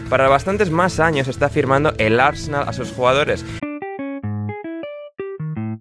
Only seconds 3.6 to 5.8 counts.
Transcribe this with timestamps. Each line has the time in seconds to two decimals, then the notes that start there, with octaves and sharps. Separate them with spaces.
3.63 D4
3.82 G4
3.99 C#4
4.23 G#2
4.49 G#4
4.64 E4
4.83 D5
5.20 G4
5.40 D#3
5.57 A2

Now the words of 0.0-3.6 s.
Para bastantes más años está firmando el Arsenal a sus jugadores.